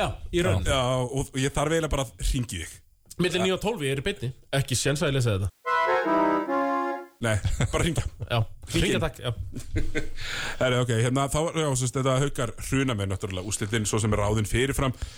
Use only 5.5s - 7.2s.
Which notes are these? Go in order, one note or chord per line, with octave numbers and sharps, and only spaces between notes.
B4 E5 C6
F#4 A4 A#4 C5 G#5
E3 G3 D#4 E4
C#4 F4